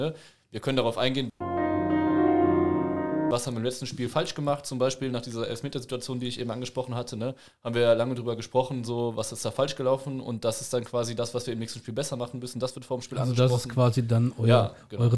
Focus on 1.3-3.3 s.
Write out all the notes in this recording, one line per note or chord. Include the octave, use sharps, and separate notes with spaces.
F#1 F4
D#4
F#2 D#3
D#4
F#1 F4
F#4
F4
F#2 D#3 F4
F#1 D#4
D#4
D#3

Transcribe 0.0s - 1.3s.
Ne? Wir können darauf eingehen,